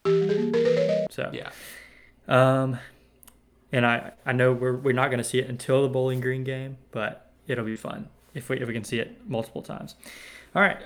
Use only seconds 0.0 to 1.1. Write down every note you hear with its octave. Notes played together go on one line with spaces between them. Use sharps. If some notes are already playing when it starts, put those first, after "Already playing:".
E3 G4
G3
G#4
A#3
E3 A#4
E3 B4
C#5
G3 D#5